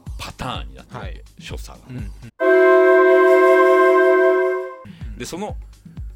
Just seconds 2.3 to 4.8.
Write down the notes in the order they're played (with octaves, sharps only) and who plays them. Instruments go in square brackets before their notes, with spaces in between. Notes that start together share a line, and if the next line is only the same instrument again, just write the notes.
[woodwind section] E4 F#4 C5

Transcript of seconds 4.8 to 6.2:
うん。でその